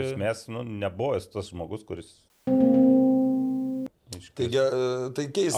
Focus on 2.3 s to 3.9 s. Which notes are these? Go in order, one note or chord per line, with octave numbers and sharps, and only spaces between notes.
C#3 G#3 C4
A#3
C4